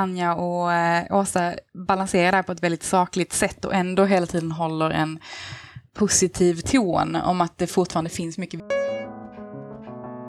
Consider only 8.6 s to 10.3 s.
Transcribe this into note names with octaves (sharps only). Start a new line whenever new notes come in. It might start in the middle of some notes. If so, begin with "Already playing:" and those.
Already playing: G#3
B3 C#5
A2
B3
G#3
G#3
C#3
A3
B2
B2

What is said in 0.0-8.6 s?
Anja och eh, Åsa balanserar det här på ett väldigt sakligt sätt och ändå hela tiden håller en positiv ton om att det fortfarande finns mycket